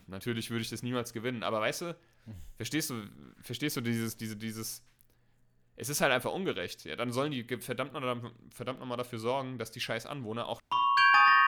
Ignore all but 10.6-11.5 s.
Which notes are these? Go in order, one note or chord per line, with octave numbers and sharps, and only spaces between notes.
B5 C#6
C#6 G6 G#6 D7 F7 G7
G#5 C#6 D#6 A6 D#7
A#6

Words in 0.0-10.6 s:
Natürlich würde ich das niemals gewinnen, aber weißt du, verstehst du, verstehst du dieses, diese, dieses, es ist halt einfach ungerecht. Ja, dann sollen die verdammt nochmal verdammt noch dafür sorgen, dass die scheiß Anwohner auch